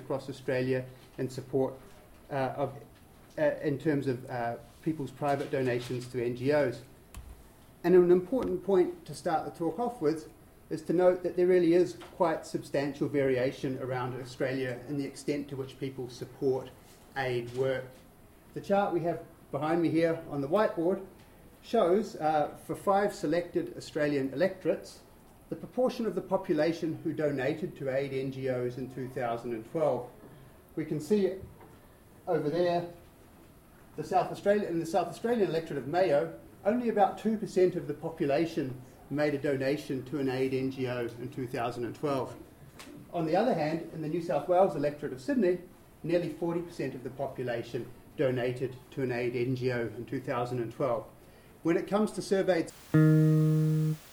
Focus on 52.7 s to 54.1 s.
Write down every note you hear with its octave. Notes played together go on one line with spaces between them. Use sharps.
D#3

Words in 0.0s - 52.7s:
across Australia in support uh, of, uh, in terms of uh, people's private donations to NGOs. And an important point to start the talk off with is to note that there really is quite substantial variation around Australia in the extent to which people support aid work. The chart we have behind me here on the whiteboard shows uh, for five selected Australian electorates the proportion of the population who donated to aid NGOs in 2012. We can see over there the South Australia in the South Australian electorate of Mayo, only about 2% of the population made a donation to an aid NGO in 2012. On the other hand, in the New South Wales electorate of Sydney, nearly 40% of the population donated to an aid NGO in 2012. When it comes to surveyed